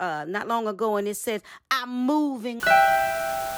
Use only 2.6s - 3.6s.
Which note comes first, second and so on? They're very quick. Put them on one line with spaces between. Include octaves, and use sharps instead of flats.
F#6 E5 G5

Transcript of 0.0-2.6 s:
uh, not long ago, and it says, I'm moving